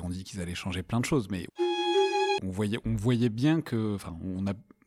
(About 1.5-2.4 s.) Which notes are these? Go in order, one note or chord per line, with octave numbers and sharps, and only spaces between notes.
F4 G#5
F4
G4
G4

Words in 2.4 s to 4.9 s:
on voyait on voyait bien que, enfin, on a